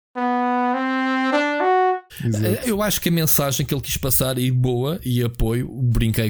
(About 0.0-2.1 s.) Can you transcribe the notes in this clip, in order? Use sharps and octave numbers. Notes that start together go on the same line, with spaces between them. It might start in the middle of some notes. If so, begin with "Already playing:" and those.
B3
C4
D4
F#4